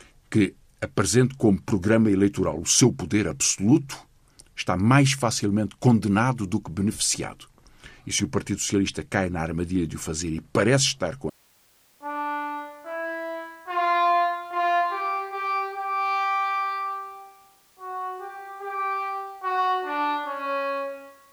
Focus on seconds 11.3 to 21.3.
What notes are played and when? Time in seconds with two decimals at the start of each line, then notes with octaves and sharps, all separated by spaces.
12.03 D4
12.86 E4
13.69 F4
14.51 F4
14.92 G4
15.32 G4
15.74 G4
17.80 F#4
18.20 G4
18.61 G4
19.43 F#4
19.85 D4
20.25 C#4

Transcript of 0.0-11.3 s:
que apresente como programa eleitoral o seu poder absoluto, está mais facilmente condenado do que beneficiado. E se o Partido Socialista cai na armadilha de o fazer e parece estar com